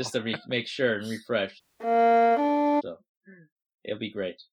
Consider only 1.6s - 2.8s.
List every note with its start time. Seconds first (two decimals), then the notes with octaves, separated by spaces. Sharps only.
1.84 A#3
2.41 D4